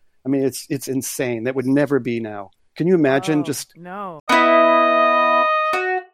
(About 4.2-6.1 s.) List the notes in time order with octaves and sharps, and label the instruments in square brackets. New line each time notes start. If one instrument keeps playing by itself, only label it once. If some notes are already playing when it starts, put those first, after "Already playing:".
[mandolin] B3 E4 [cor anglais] D#5
[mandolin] F#4